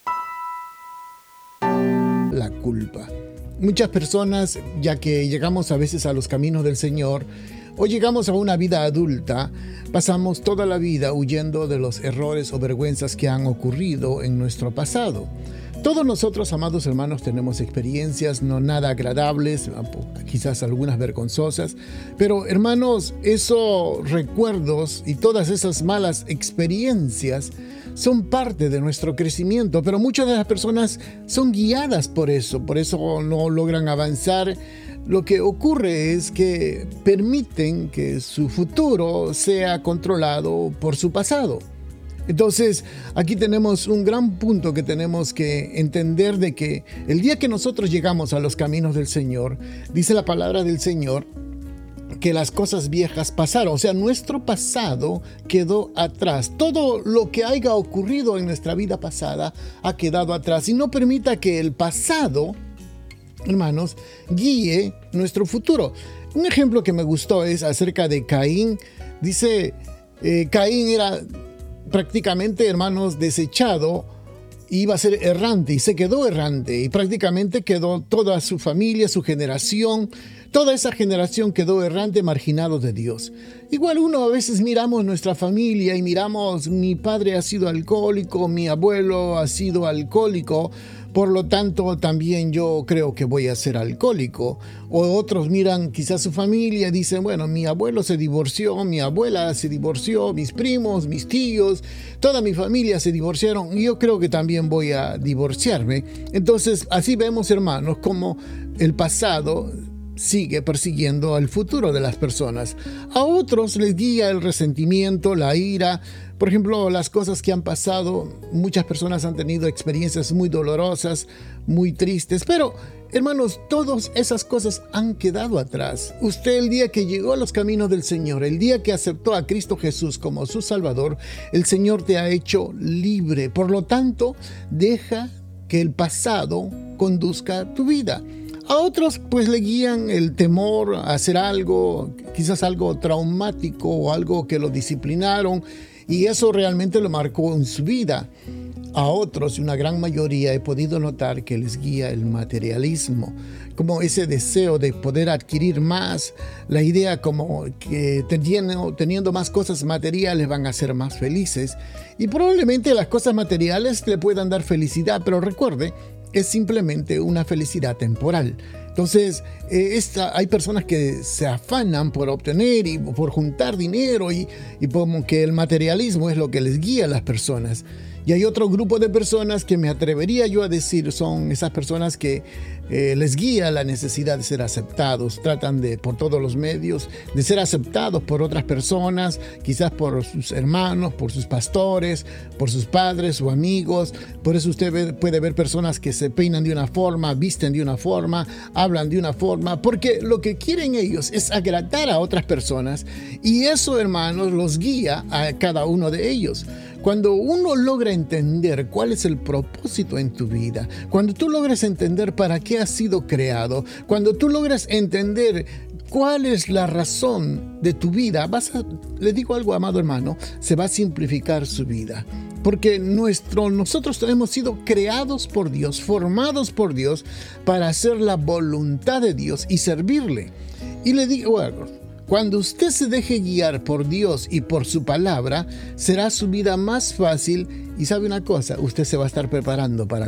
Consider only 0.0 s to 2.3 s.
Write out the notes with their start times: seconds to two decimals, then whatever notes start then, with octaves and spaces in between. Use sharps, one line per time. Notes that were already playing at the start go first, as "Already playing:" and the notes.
0.07 B5 E6
1.62 B1 G4 A5